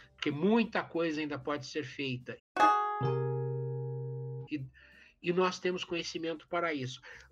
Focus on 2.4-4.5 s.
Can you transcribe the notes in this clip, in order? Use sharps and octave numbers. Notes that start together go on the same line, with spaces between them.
F#4 G#4
C3 A#4 G#5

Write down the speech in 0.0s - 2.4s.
Porque muita coisa ainda pode ser feita.